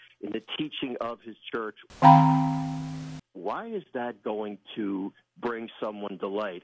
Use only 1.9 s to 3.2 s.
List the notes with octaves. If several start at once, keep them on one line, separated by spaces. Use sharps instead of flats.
D#3 C4 F5 G5 A#5 B5